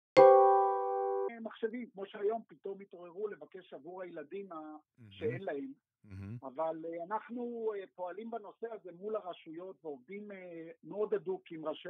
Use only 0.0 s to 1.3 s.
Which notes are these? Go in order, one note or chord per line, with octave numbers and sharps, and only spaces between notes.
G4 B4 C5 C#6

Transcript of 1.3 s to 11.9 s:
מחשבים, כמו שהיום פתאום התעוררו לבקש עבור הילדים mm-hmm. שאין להם. Mm-hmm. אבל אנחנו פועלים בנושא הזה מול הרשויות ועובדים מאוד הדוק עם ראשי